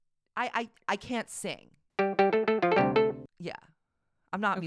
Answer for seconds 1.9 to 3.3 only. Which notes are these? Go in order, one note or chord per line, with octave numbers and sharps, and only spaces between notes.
G3 G4
G3 G4
A3 A4
A3 A4
F3 F4
A4
D2 C3 G3 G4
A3 A4